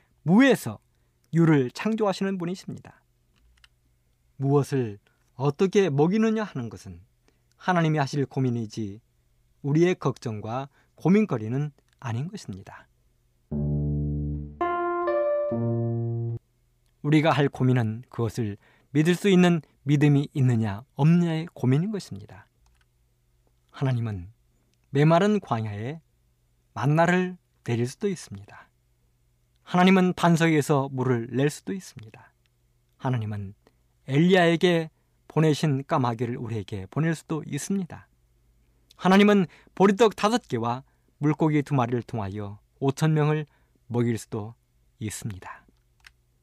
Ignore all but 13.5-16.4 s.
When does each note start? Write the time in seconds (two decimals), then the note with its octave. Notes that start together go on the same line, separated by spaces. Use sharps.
13.52 D2
14.61 F4
15.07 D5
15.51 A#2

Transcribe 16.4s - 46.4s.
우리가 할 고민은 그것을 믿을 수 있는 믿음이 있느냐 없느냐의 고민인 것입니다. 하나님은 메마른 광야에 만나를 내릴 수도 있습니다. 하나님은 반석에서 물을 낼 수도 있습니다. 하나님은 엘리야에게 보내신 까마귀를 우리에게 보낼 수도 있습니다. 하나님은 보리떡 다섯 개와 물고기 두 마리를 통하여 오천 명을 먹일 수도 있습니다.